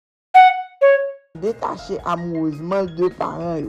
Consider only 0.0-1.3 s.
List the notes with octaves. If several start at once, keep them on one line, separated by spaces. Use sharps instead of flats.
F#5
C#5